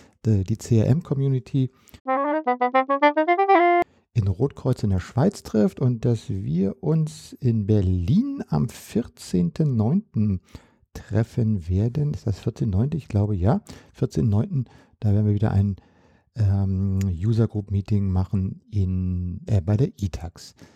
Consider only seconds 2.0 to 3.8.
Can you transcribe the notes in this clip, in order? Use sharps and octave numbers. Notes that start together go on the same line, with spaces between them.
C4
C#4
D4
D#4
B3
B3
C4
C#4
D4
D#4
F4
G4
G4
E4
F4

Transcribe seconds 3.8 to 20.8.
in Rotkreuz in der Schweiz trifft und dass wir uns in Berlin am 14.09. treffen werden. Ist das 14.09.? Ich glaube ja. 14.09. Da werden wir wieder ein ähm, User Group Meeting machen in, äh, bei der ITAX.